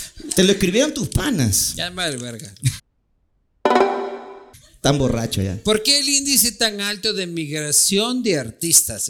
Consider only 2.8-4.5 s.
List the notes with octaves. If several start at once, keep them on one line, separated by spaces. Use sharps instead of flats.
D4
B3
F#4
G4